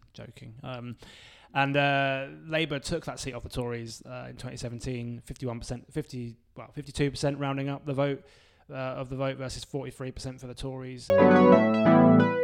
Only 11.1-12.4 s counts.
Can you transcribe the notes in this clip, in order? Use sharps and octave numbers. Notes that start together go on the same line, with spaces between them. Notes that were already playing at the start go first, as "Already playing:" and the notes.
Already playing: G2 C#5
D3 F#3 B3 B4
B4
C#5
A2 E5
E5
E3 G3 B3 E4
B4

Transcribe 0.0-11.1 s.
Joking. Um, and uh, Labour took that seat off the Tories uh, in 2017, 51%, 50, well, 52% rounding up the vote uh, of the vote versus 43% for the Tories.